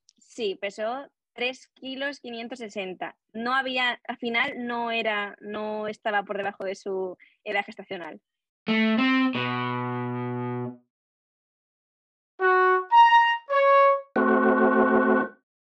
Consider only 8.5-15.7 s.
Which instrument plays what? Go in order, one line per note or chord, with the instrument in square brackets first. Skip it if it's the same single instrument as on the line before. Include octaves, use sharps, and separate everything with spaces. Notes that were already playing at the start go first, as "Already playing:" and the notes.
[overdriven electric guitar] A3
C4
B2
[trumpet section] F#4
A#5
C#5
[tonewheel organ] A3 C4 F#4